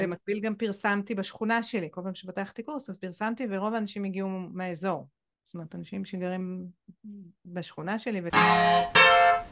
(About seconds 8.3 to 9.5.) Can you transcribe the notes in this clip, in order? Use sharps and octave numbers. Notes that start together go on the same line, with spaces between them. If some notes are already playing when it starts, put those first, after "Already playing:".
G#2 F3
A#3 A4 C5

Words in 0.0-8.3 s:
במקביל גם פרסמתי בשכונה שלי, כל פעם שפתחתי קורס אז פרסמתי ורוב האנשים הגיעו מהאזור. זאת אומרת, אנשים שגרים בשכונה שלי.